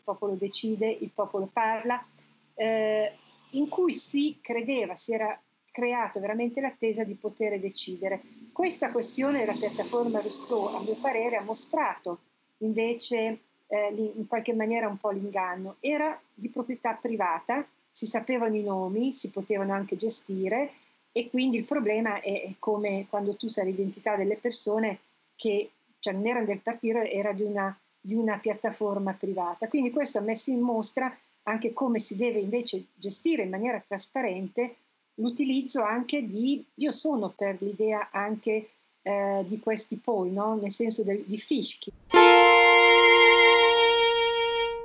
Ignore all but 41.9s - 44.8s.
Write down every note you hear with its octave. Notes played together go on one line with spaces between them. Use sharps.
F4 A4 A#4 C6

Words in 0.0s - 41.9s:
popolo decide, il popolo parla, eh, in cui si credeva, si era creato veramente l'attesa di poter decidere. Questa questione della piattaforma Rousseau, a mio parere, ha mostrato invece eh, in qualche maniera un po' l'inganno. Era di proprietà privata, si sapevano i nomi, si potevano anche gestire e quindi il problema è come quando tu sai l'identità delle persone che cioè, non erano del partito, era di una, di una piattaforma privata. Quindi questo ha messo in mostra anche come si deve invece gestire in maniera trasparente l'utilizzo anche di, io sono per l'idea anche eh, di questi poi, no? nel senso del, di fischi,